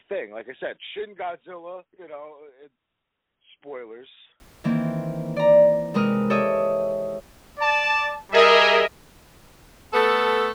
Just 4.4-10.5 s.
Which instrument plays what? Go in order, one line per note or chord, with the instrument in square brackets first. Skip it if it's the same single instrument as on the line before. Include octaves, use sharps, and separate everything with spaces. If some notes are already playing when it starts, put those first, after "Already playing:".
[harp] D#3 E3 A#3 C4
D5 A#5
C3 G#3 A#4 B4 D#6 F6
G4 A4 C#5 D#5 E5 D#6
[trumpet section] D5 A5
[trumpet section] G3 G#4 [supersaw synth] A#4 D#5 E5
[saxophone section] A3 B3 A4